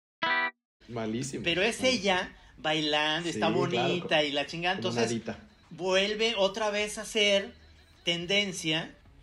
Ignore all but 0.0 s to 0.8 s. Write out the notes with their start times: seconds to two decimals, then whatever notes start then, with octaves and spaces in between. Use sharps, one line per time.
0.23 E4
0.26 B3
0.30 G4